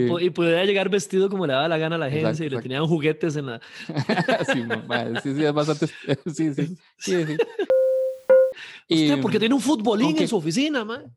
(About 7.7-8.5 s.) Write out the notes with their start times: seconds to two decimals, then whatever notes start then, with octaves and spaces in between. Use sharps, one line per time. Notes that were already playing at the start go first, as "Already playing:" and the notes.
Already playing: C5
8.30 C5